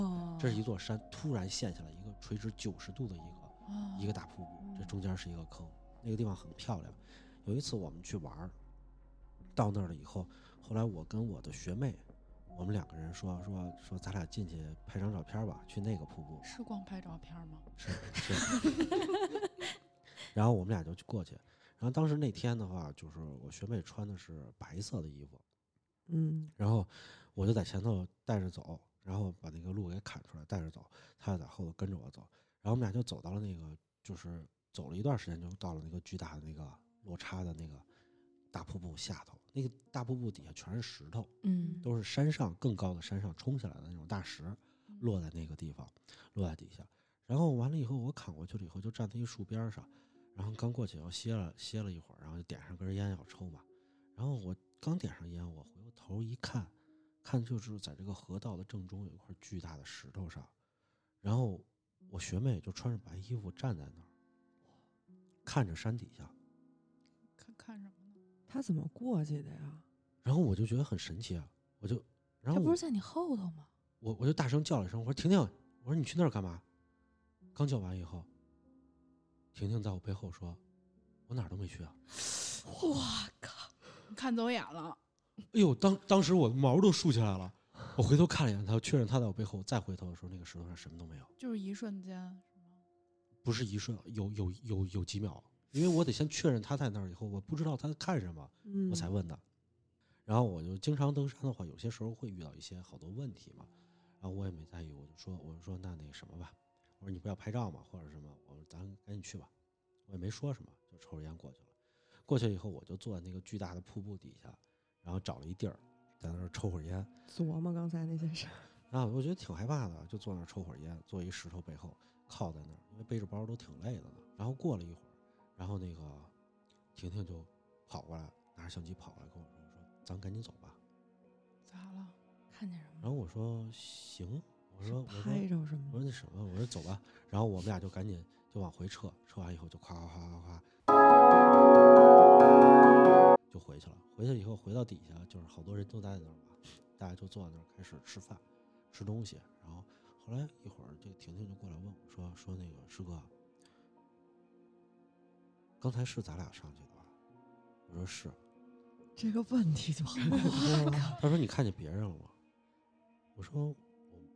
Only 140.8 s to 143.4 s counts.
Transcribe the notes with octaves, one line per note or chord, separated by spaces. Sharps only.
C#3 E4 G#4
B3
F#3
C#3
C#3
B3
F#3
C#3
C#3
B3
F#3